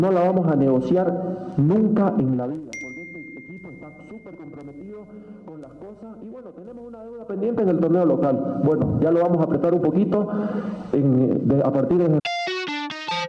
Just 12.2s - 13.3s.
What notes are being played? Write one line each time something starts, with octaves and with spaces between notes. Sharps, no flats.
F5
F#4
D4
D#4
C5 A5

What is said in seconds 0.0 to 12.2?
no la vamos a negociar nunca en la vida. Porque este equipo está súper comprometido con las cosas. Y bueno, tenemos una deuda pendiente en el torneo local. Bueno, ya lo vamos a apretar un poquito a partir de